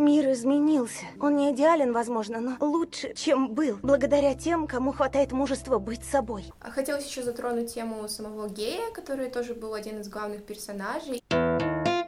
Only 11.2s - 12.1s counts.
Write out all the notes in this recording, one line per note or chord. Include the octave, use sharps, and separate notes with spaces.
E2
D#2
F4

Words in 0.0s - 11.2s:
мир изменился. Он не идеален, возможно, но лучше, чем был, благодаря тем, кому хватает мужества быть собой. А хотелось еще затронуть тему самого гея, который тоже был один из главных персонажей.